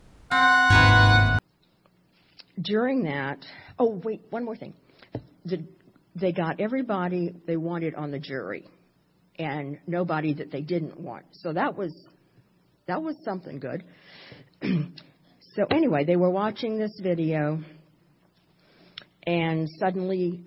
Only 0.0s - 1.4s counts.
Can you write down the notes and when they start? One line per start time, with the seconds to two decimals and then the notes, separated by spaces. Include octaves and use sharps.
0.31 C4 F#5
0.70 G1 D#2 G#2 C3 B4 C#5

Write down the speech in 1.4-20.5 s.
During that, oh wait, one more thing. The, they got everybody they wanted on the jury, and nobody that they didn't want. So that was that was something good. so anyway, they were watching this video and suddenly